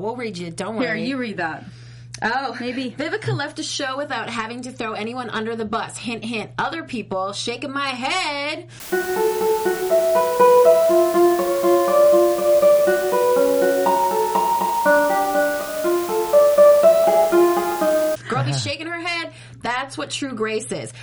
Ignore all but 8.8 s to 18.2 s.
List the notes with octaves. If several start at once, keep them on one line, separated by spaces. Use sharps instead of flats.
F#4
A4
A4
F#4
E5
B4
B4
E5
F4
F4
C#5
F4
D5
F4
D5
D5
F#4
B4
C#4
F#4
A#5
A4
A#5
A#5
D4
G4
D4
D#5
F4
A4
D5
D5
E5
G#4
F4
G#4
D#4